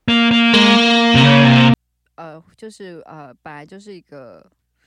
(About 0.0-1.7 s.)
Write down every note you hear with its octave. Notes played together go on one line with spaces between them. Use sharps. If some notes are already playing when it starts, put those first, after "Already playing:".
A#3
A#3
G#3 A#3
C3
C#3
C3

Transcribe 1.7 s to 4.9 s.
呃就是呃本来就是一个